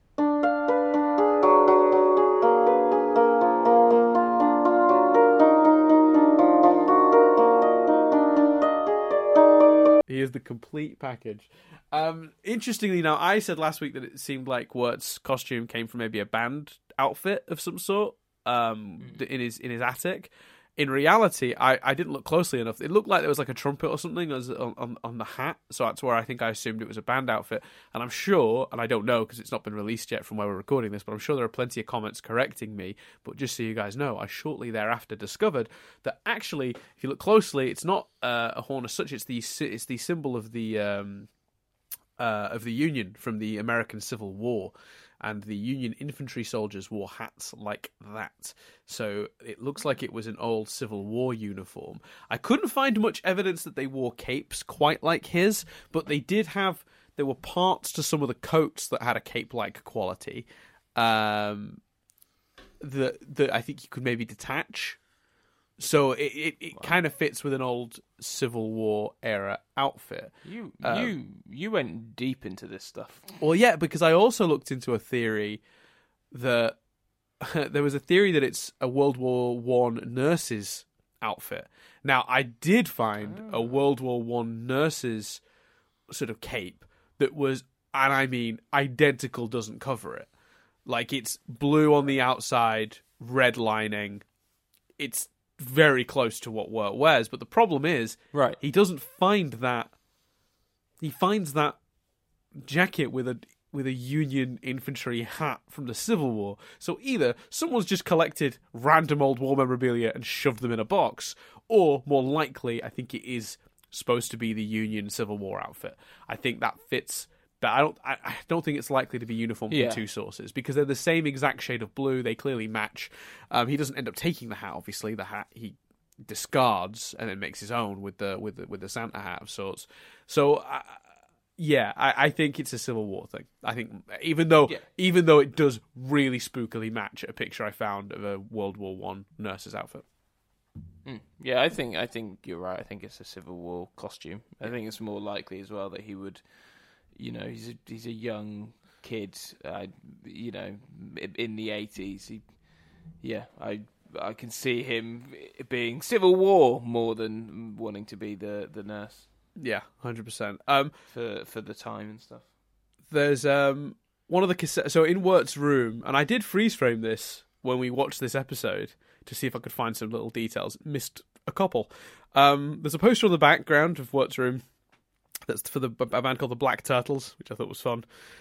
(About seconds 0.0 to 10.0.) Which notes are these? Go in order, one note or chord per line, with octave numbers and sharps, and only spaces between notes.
D4
F5
B4
D4
G#4
F#3
F#3
F#3
G#4
A#3
B4
G#4
A#3
F3
A#3
A#3
F4
D4
F4
F#3
A#4
D#4
D#4
D#4
D4
F3
F3
F#4
A#4
A#3
D#5
D#4
D4
D4
D#5
G#4
D5
D#4
D5
D5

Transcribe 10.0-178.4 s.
He is the complete package. Um, interestingly, now I said last week that it seemed like Wirt's costume came from maybe a band outfit of some sort um, in his in his attic. In reality, I, I didn't look closely enough. It looked like there was like a trumpet or something on, on on the hat, so that's where I think I assumed it was a band outfit. And I'm sure, and I don't know because it's not been released yet from where we're recording this, but I'm sure there are plenty of comments correcting me. But just so you guys know, I shortly thereafter discovered that actually, if you look closely, it's not uh, a horn as such. It's the it's the symbol of the um, uh, of the Union from the American Civil War, and the Union infantry soldiers wore hats like that. So it looks like it was an old Civil War uniform. I couldn't find much evidence that they wore capes quite like his, but they did have. There were parts to some of the coats that had a cape-like quality. Um, that that I think you could maybe detach. So it, it, it kind of fits with an old Civil War era outfit. You Um, you you went deep into this stuff. Well, yeah, because I also looked into a theory that there was a theory that it's a World War One nurse's outfit. Now, I did find a World War One nurse's sort of cape that was, and I mean, identical. Doesn't cover it. Like it's blue on the outside, red lining. It's very close to what Wirt wears, but the problem is, Right. he doesn't find that. He finds that jacket with a with a Union infantry hat from the Civil War. So either someone's just collected random old war memorabilia and shoved them in a box, or more likely, I think it is supposed to be the Union Civil War outfit. I think that fits. But I don't. I, I don't think it's likely to be uniform from Yeah. two sources because they're the same exact shade of blue. They clearly match. Um, he doesn't end up taking the hat. Obviously, the hat he discards and then makes his own with the with the, with the Santa hat of sorts. So uh, yeah, I, I think it's a Civil War thing. I think even though Yeah. even though it does really spookily match a picture I found of a World War One nurse's outfit. Mm. Yeah, I think I think you're right. I think it's a Civil War costume. I think it's more likely as well that he would, you know, he's a, he's a young kid. Uh, you know, in the eighties. He, yeah, I I can see him being Civil War more than wanting to be the the nurse Yeah, hundred percent. Um, for for the time and stuff. there's um one of the cassette. So in Wirt's room, and I did freeze frame this when we watched this episode to see if I could find some little details. Missed a couple. Um, there's a poster on the background of Wirt's room that's for the a band called the Black Turtles, which I thought was fun.